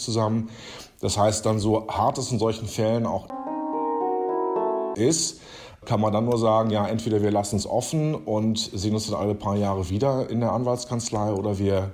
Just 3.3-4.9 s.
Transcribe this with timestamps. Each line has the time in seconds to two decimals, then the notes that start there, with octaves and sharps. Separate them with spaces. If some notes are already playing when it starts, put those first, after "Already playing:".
Already playing: C4 C#4
3.47 D#4
3.73 A#4
4.01 F#4
4.29 E4
4.56 A3